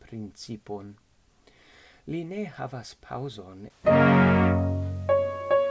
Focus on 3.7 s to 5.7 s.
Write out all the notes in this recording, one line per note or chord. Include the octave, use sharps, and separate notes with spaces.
F#2 C#3 F#3 A#3 D#5
C#5
C#5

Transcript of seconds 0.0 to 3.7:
principon. Li ne havas pauson